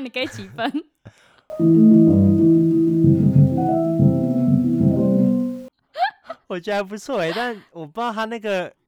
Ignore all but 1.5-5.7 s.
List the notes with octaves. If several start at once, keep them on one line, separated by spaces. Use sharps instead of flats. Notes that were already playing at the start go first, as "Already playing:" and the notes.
Already playing: D#5
E3
A3
E3
G2
E3
E3
E3
E3
E3
C3
C3
C3
E3
F#5
E3 E5
E3
C3
B3
B3
C3
E3
C3
D#5
G3 C5
B3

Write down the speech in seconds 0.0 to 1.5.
你给几分？